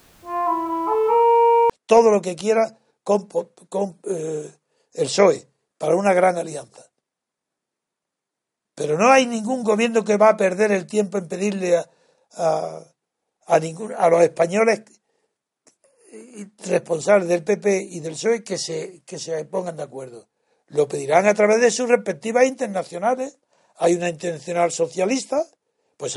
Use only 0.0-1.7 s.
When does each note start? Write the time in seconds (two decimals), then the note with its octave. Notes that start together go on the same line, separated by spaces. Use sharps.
0.25 F4
0.47 E4
0.67 E4
0.88 A4
1.08 A#4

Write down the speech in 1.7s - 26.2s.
todo lo que quiera con, con, eh, el PSOE, para una gran alianza. Pero no hay ningún gobierno que va a perder el tiempo en pedirle a, a, a, ningún, a los españoles responsables del PP y del PSOE que se, que se pongan de acuerdo. Lo pedirán a través de sus respectivas internacionales. Hay una internacional socialista, pues